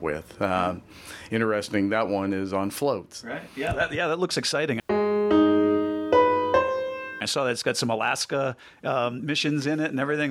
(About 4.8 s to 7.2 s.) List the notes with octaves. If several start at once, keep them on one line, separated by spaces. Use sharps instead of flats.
G#3
D#4
B4
C5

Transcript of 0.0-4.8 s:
with. Uh, interesting, that one is on floats. Right. Yeah, that, yeah, that looks exciting.